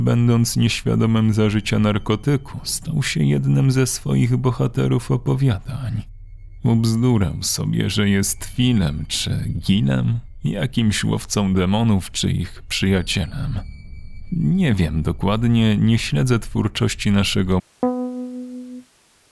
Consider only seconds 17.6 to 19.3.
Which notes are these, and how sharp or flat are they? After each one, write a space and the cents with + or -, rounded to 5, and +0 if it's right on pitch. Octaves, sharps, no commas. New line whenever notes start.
B3 +20